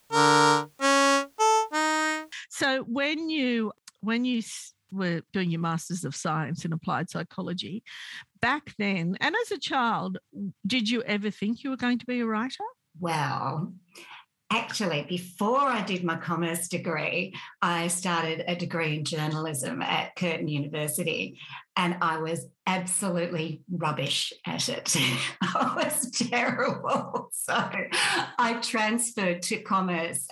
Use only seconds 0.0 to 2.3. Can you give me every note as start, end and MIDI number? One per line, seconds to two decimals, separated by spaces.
0.12 0.58 50
0.12 0.58 70
0.82 1.19 61
1.40 1.61 69
1.73 2.20 63